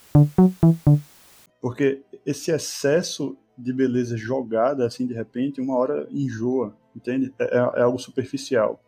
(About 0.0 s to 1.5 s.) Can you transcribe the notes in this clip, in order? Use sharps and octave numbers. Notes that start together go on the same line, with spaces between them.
D3
F#3
E3
D3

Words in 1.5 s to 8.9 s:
Porque esse excesso de beleza jogada assim de repente, uma hora enjoa entende? É, é, é, algo superficial.